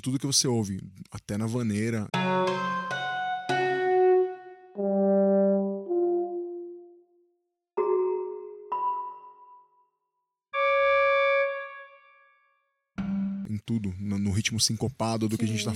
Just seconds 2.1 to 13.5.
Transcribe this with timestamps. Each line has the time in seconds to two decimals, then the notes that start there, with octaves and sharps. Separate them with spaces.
2.14 F#3
2.47 C5
2.91 F#5
3.49 F#4
4.77 G3
5.88 F4
7.77 F#4 G#4 A#5
8.72 B5
10.53 C#5 D6
12.98 G3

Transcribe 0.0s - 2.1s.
tudo que você ouve até na vaneira